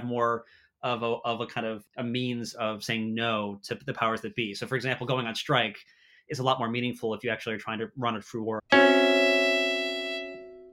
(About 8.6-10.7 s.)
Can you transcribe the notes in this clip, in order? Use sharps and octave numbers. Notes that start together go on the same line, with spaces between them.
C4 C#4 F#4 C#5 E5